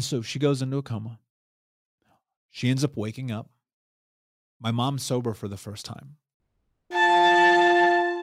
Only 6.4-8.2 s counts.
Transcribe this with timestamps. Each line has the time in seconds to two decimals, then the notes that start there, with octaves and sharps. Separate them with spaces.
6.93 F4 A5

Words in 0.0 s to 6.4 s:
so she goes into a coma. She ends up waking up. My mom's sober for the first time.